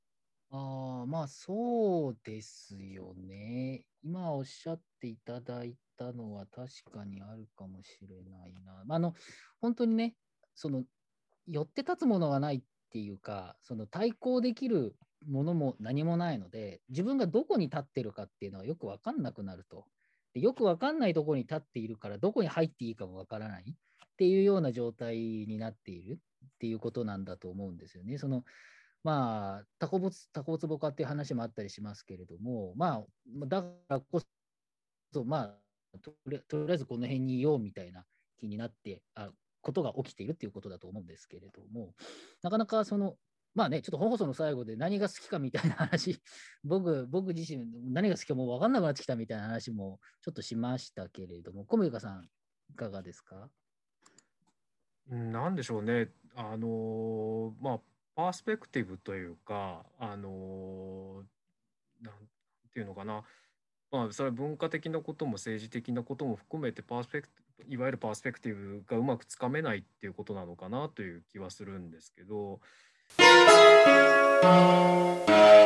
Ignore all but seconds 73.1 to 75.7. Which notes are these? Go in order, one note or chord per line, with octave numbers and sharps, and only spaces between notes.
F4 A#4 B4
G#4 E5
C#4
F3
G#2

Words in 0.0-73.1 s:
ああ、まあそうですよね。今おっしゃっていただいたのは確かにあるかもしれないな。ああの、本当にね、その、寄って立つものがないっていうか、その対抗できるものも何もないので、自分がどこに立ってるかっていうのはよく分かんなくなると。でよく分かんないところに立っているから、どこに入っていいかも分からないっていうような状態になっているっていうことなんだと思うんですよね。そのまあ、タコボツ、タコツボ化っていう話もあったりしますけれども、まあ、だからこそ、まあ、とりとりあえずこの辺にいようみたいな気になって、あことが起きているっていうことだと思うんですけれども、なかなかその、まあね、ちょっと放送の最後で何が好きかみたいな話、僕、僕自身何が好きかもう分かんなくなってきたみたいな話もちょっとしましたけれども、小宮さん、いかがですか？うんなんでしょうね、あのまあ、パースペクティブというか、あのーなんていうのかな、まあ、それは文化的なことも政治的なことも含めてパースペクテいわゆるパースペクティブがうまくつかめないっていうことなのかなという気はするんですけど、